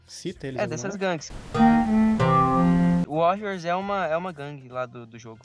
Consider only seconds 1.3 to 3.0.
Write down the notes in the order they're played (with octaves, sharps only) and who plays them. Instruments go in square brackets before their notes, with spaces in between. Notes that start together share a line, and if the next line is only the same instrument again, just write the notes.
[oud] D#3 [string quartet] A#3
[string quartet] A3
[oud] C3 [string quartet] E3
[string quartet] F3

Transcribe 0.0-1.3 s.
Cita eles. É, dessas gangues.